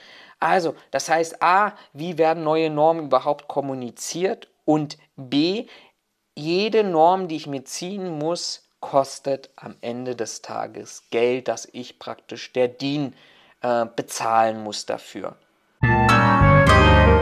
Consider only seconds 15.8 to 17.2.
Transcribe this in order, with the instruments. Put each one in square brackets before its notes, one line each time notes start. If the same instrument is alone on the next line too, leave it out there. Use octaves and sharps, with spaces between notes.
[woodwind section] C#2 A5 [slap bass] A#2
[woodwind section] G3 A#3 D#4 [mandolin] C#4 E6
[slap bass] G1 [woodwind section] C#5
[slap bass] D2 G2 [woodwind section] G4 [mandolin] C5 D#5
[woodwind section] F3 G3 D#4
F3 A#3 A#4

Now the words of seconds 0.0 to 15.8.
Also, das heißt A, wie werden neue Normen überhaupt kommuniziert und B, jede Norm, die ich mir ziehen muss, kostet am Ende des Tages Geld, das ich praktisch der DIN äh, bezahlen muss dafür.